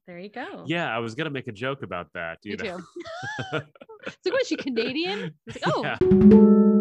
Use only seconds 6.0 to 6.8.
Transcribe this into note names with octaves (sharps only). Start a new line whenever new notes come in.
F#4
G3
G#3
A4